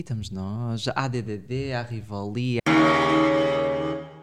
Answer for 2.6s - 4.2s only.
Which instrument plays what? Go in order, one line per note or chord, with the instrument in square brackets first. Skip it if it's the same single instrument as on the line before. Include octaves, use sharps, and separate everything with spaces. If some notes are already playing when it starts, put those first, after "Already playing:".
[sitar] D#2 C#3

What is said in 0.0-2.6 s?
estamos nós. Há DDD, há Rivoli,